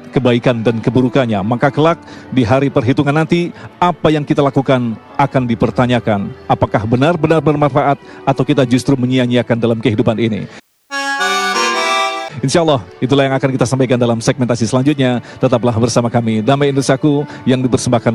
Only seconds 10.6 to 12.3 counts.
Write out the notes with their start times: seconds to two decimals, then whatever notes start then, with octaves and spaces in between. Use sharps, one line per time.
10.92 C#4
11.20 G3 F#5
11.54 A#3 B3 F4
11.74 E4 G4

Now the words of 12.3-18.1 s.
Insya Allah, itulah yang akan kita sampaikan dalam segmentasi selanjutnya. Tetaplah bersama kami Damai Indonesiaku yang dipersembahkan